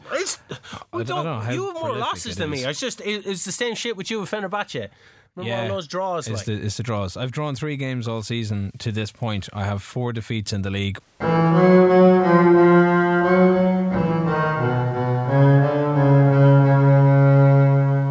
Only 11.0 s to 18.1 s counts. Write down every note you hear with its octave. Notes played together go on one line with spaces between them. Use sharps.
E3
F#3
F#3
F3
F3
F#3
E3
D#3
B2
B2
C#3
D3
C#3
C#3
C#3